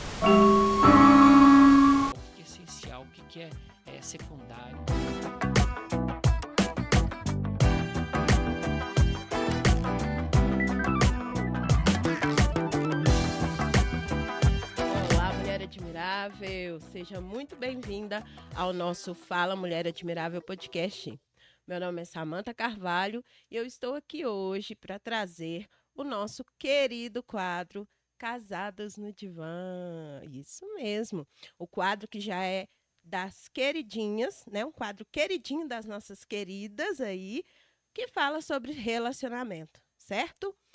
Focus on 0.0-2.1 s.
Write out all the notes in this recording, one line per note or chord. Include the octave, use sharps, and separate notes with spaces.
F#3 G#3 G4 C#6
G#1 C#4 D4 E6